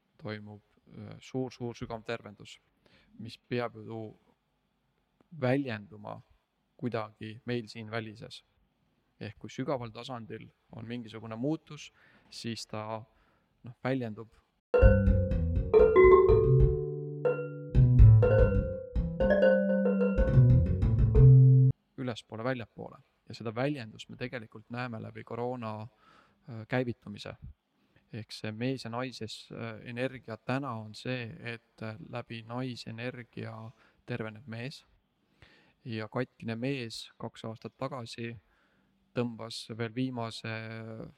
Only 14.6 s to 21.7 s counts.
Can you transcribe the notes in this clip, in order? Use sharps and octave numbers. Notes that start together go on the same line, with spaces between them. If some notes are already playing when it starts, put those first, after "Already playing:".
B4
G2 C5
F#2
E2
F#2
A4
F#2 B4
F#4
F#2
G4
A2 A4
C3
D3
B4
B2
A2
A2 B4
C5
G2 B4
F#2
E3
G3 C5
D5
C5
C5
B4
B4
A3 C5
A2
B2
E2
F#2
A2
A2
C3 A4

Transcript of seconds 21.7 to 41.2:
ülespoole, väljapoole. Ja seda väljendust me tegelikult näeme läbi koroona käivitumise. Ehk see mees ja naises äh, energia täna on see, et äh, läbi naisenergia terveneb mees. ja katkine mees kaks aastat tagasi tõmbas veel viimase,